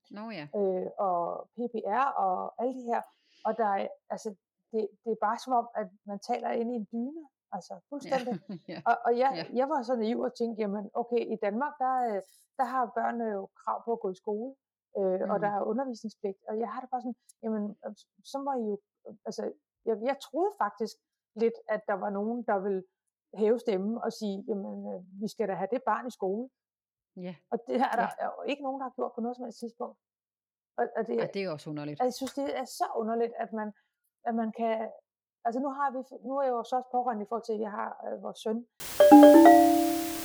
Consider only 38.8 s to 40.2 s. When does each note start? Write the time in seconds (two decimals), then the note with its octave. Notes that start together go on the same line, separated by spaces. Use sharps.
39.00 D5
39.11 D4
39.23 D5
39.34 E4
39.45 F5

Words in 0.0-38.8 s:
Nå ja. øh, og PPR og alle de her. Og der er, altså, det, det er bare som om, at man taler ind i en dyne, altså fuldstændig. Ja. ja. Og, og jeg, Ja. jeg var så naiv og tænkte, jamen okay, i Danmark, der, øh, der har børnene jo krav på at gå i skole, øh, mm. og der er undervisningspligt. Og jeg har det bare sådan, jamen øh, så må I jo, altså jeg, jeg troede faktisk lidt, at der var nogen, der ville hæve stemmen og sige, jamen øh, vi skal da have det barn i skole. ja. Og det er der er jo ikke nogen, der har gjort på noget som helst tidspunkt. Og, og det, Ej, det er også underligt. jeg synes, det er så underligt, at man, at man kan... Altså nu har vi, nu er jeg jo så også pårørende i forhold til, at jeg har øh, vores søn